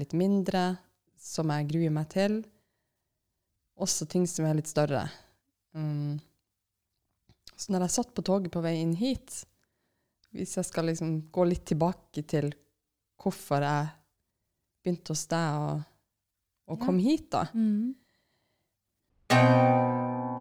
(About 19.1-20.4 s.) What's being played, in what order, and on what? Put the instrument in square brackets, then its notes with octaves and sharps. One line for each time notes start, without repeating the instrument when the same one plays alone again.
[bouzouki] B2 C4 D#4 G5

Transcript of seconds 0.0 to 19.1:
litt mindre, som jeg gruer meg til. Også ting som er litt større. Mm. Så når jeg satt på toget på vei inn hit, hvis jeg skal liksom gå litt tilbake til hvorfor jeg begynte hos deg og, og Ja. hit, da, Mm.